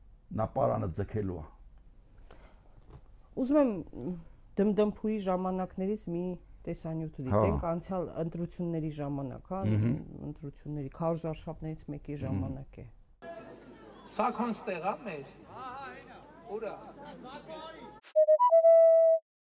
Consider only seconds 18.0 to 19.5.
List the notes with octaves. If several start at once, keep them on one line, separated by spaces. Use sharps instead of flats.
D#5
D#5
B5
E5
E5